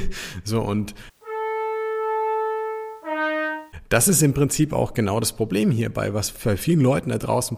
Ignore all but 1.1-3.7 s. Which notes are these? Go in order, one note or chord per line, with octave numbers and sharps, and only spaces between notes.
A4
D#4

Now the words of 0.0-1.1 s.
so, und